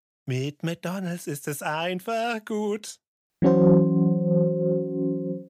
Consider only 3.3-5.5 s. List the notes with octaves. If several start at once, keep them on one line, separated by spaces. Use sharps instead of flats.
E3 F#3 C#4 F#4 C5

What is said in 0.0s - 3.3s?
Mit McDonalds ist es einfach gut.